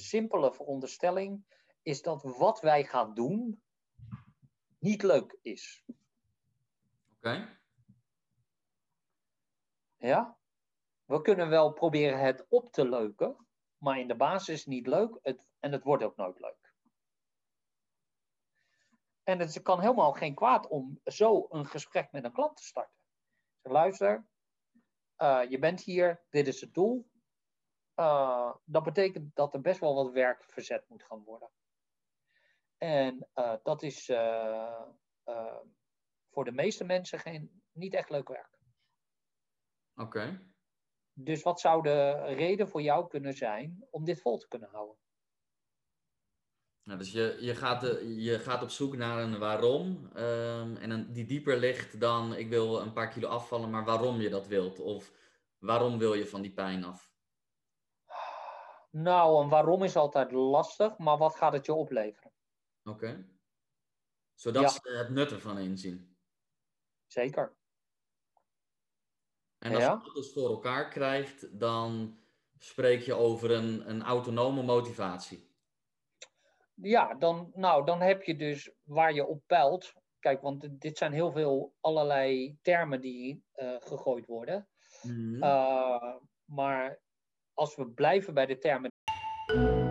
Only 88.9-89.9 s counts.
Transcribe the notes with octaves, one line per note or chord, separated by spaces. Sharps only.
A5
B1 C3 B3 A4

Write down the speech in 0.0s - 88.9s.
simpele veronderstelling, is dat wat wij gaan doen niet leuk is. Oké? Ja? We kunnen wel proberen het op te leuken, maar in de basis niet leuk en het wordt ook nooit leuk. En het kan helemaal geen kwaad om zo een gesprek met een klant te starten. Luister, eh, je bent hier, dit is het doel. Eh, dat betekent dat er best wel wat werk verzet moet gaan worden. En eh, dat is voor de meeste mensen geen, niet echt leuk werk. Oké. Dus wat zou de reden voor jou kunnen zijn om dit vol te kunnen houden? Ja, dus je, je, gaat de, je gaat op zoek naar een waarom. ehm, en een, die dieper ligt dan ik wil een paar kilo afvallen, maar waarom je dat wilt. Of waarom wil je van die pijn af? Nou, en waarom is altijd lastig, maar wat gaat het je opleveren? Oké. Zodat Ja. ze het nut ervan inzien. Zeker. En als Ja. je dat dus voor elkaar krijgt, dan spreek je over een, een autonome motivatie. Ja, dan, nou, dan heb je dus waar je op peilt. Kijk, want dit zijn heel veel allerlei termen die eh, gegooid worden. Uh, maar als we blijven bij de termen